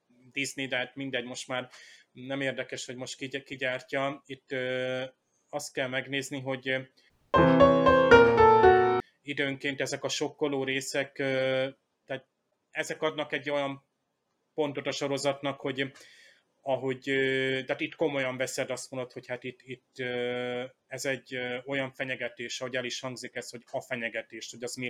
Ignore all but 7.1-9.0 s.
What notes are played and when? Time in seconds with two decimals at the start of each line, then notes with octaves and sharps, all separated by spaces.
7.34 C3 E3 C5
7.60 C#5
7.86 C5
8.11 A#2 A#4
8.37 A4
8.63 F#4